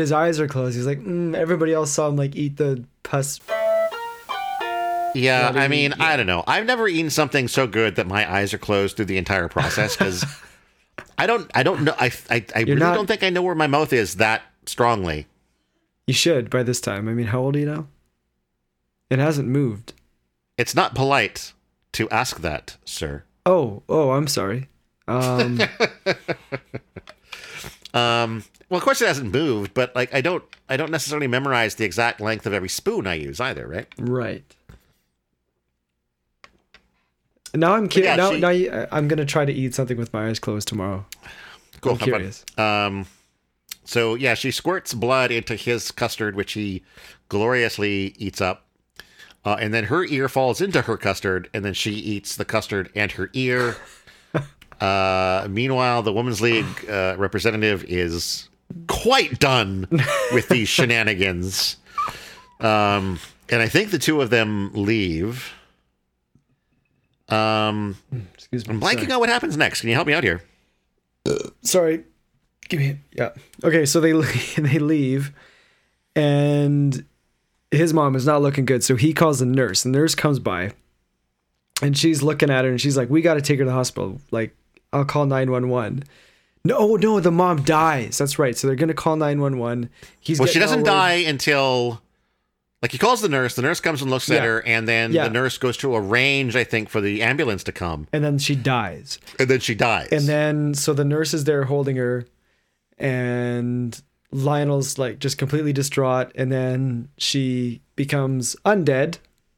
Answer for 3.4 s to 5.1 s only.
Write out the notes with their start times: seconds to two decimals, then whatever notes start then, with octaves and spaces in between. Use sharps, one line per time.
3.48 A3 D5 E5
3.92 A#4 A#5 F6
4.29 F#5 G5 C6 D6
4.61 F4 A#4 F5